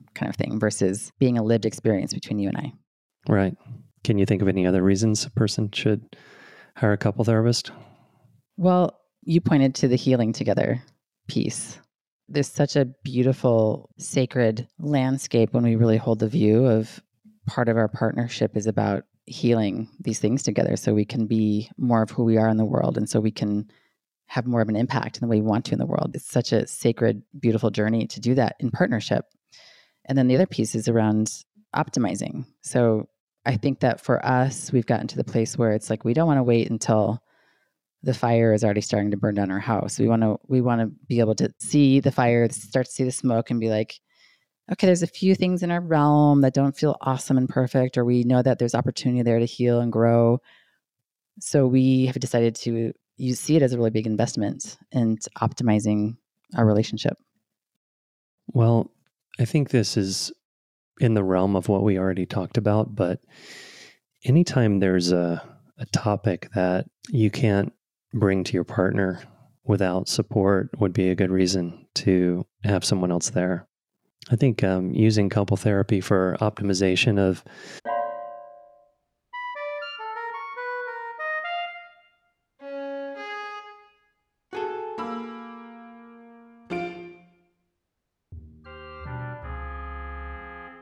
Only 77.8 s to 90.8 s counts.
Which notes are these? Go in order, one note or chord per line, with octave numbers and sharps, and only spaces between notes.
C#5 D5 F5 F#5 B5 C6
B5
D5
F6
A4
A#4
C#6
B4
A#4
D#5
F5
C#4
G#4
F#4 G#4 A4
A#3 B5 E6
F3 F4 D7
D#2
G4 C5 F6
B2 G3 D4
C#2 F3 C4 G#4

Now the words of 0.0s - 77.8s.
kind of thing versus being a lived experience between you and I. Right. Can you think of any other reasons a person should hire a couple therapist? Well, you pointed to the healing together piece. There's such a beautiful, sacred landscape when we really hold the view of part of our partnership is about healing these things together so we can be more of who we are in the world and so we can have more of an impact in the way we want to in the world. It's such a sacred, beautiful journey to do that in partnership. And then the other piece is around optimizing. So I think that for us, we've gotten to the place where it's like we don't want to wait until the fire is already starting to burn down our house. We want to we want to be able to see the fire, start to see the smoke, and be like, okay, there's a few things in our realm that don't feel awesome and perfect, or we know that there's opportunity there to heal and grow. So we have decided to you see it as a really big investment in optimizing our relationship. Well, I think this is in the realm of what we already talked about, but anytime there's a, a topic that you can't bring to your partner without support would be a good reason to have someone else there. I think um, using couple therapy for optimization of